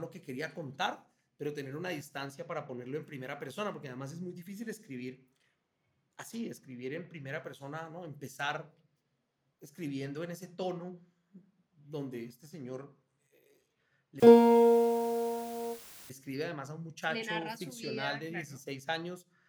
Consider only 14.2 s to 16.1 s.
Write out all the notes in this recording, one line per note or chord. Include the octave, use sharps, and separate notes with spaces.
A#3 A#4